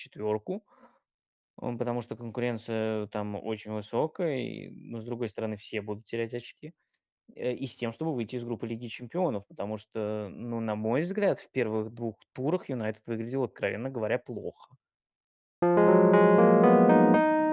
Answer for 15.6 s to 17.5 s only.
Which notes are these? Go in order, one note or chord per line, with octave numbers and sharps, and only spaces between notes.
F3
G#3
F#3
G#3
A#3
B3
D#4
D#4